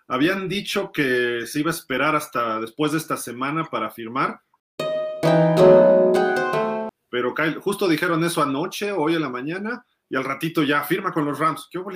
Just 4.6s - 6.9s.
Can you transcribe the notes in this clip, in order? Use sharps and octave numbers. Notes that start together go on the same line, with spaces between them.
D#5
E3 D#4 G5
F#3 G#3 A3 B3
G#4 F#5 G5
C5
A3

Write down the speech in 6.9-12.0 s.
pero Kyle- justo dijeron eso anoche, hoy en la mañana, y al ratito ya firma con los Rams. ¿Qué?